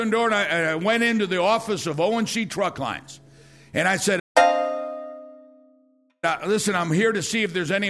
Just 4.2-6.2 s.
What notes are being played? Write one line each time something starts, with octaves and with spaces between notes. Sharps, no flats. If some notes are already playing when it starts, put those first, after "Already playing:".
C4 D4 D#5 F5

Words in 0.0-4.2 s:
on the door, and I, and I went into the office of ONC Truck Lines. And I said,